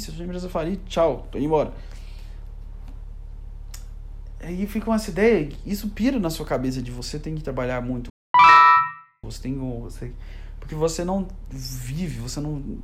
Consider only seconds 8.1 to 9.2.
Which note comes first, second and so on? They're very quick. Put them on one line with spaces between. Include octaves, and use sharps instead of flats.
B5 D6 E6 A#6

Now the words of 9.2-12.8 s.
você tem você, porque você não vive, você não